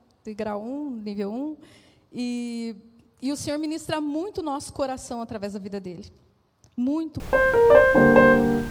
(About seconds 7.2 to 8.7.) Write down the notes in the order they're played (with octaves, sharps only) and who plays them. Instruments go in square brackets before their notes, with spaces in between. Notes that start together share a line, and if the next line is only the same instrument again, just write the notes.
[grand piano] C5
A#4
D5
C5
D3 G3 A#3 C5
C5